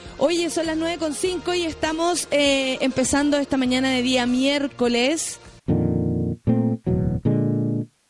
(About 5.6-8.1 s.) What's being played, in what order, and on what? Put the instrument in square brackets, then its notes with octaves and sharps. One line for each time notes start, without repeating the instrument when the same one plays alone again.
[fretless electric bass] F2 A#2 D3 D#3
A#2 A3 C4
D1 E2 B2 F#3
A#2 D3 G#3